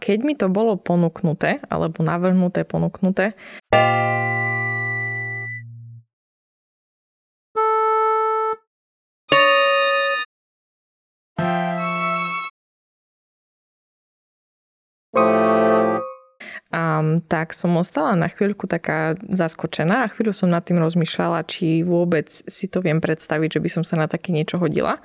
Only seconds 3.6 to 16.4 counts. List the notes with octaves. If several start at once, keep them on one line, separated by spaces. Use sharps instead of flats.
A#2 F4 G4 C5 D#5 B6
A4
C#5 D#6 A6 A#6 F7
F3 F4 E5 G5
C#6 E6
A2 F3 A3 G4 C5 C#6 D#6